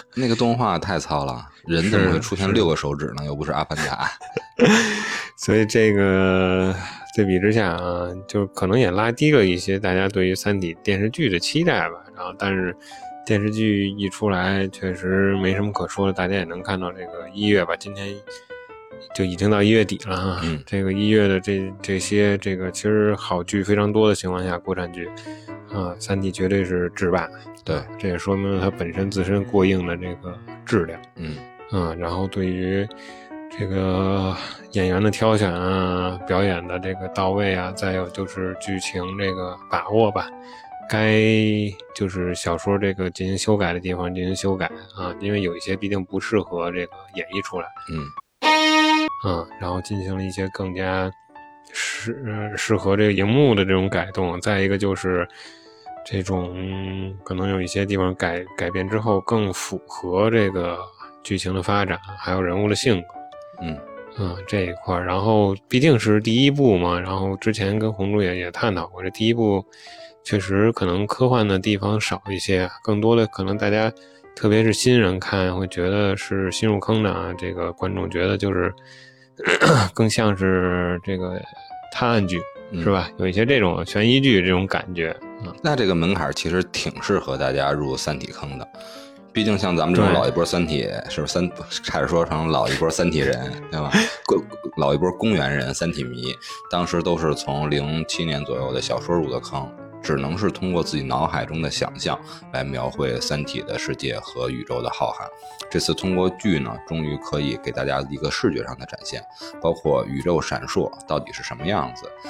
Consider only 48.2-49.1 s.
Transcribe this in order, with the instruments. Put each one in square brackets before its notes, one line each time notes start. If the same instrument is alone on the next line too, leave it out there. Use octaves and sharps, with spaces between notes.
[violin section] D#4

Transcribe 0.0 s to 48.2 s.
那个动画太糙了，人怎么会出现六个手指呢？又不是阿凡达。所以这个对比之下啊，就可能也拉低了一些大家对于《三体》电视剧的期待吧。然后，但是电视剧一出来，确实没什么可说的。大家也能看到，这个一月吧，今天就已经到一月底了啊。嗯这个一月的这这些这个其实好剧非常多的情况下，国产剧 啊，《三 D》绝对是制霸。对啊这也说明了它本身自身过硬的这个质量。嗯嗯，然后对于这个演员的挑选啊，表演的这个到位啊，再有就是剧情这个把握吧，该就是小说这个进行修改的地方进行修改啊，因为有一些毕竟不适合这个演绎出来，嗯。